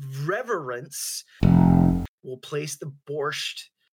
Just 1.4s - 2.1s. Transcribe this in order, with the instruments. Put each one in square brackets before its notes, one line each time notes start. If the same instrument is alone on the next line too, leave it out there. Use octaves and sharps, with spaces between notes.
[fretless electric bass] F1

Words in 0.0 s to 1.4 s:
reverence,